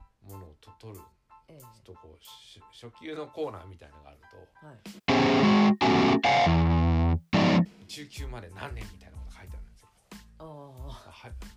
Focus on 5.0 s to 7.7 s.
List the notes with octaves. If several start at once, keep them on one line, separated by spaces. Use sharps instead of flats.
B3 C#4 G4 G#4 C5 E5
G#3 F#4
A3 B3 C#4 F#4 G4 G#5
C5 D5 F5 F#5 G#5
E2
F3 F#3 G#3 B3 D#4 D5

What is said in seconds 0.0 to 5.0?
ものをと取るええ。とこうし初級のコーナーみたいなのがあるとはい。